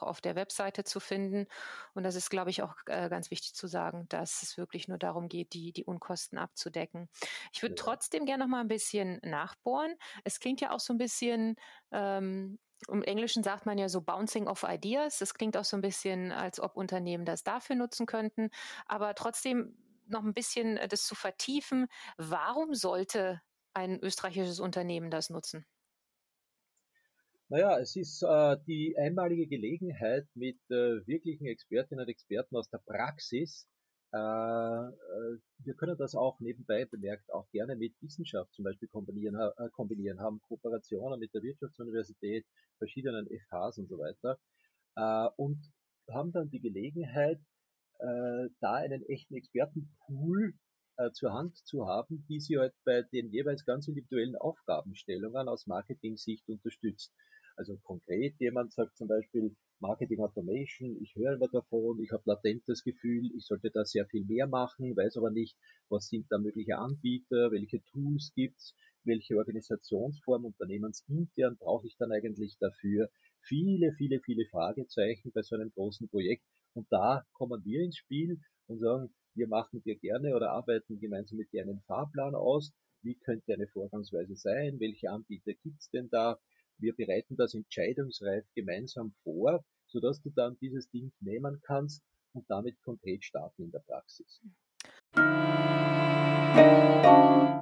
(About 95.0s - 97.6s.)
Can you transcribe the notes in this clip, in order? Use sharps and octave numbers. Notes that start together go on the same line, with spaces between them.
D3 F3 D#4 E4 F6
D4 D#4 A#4 D#5 G5
C#4 D4 F#4 C5 D#5 F5 A5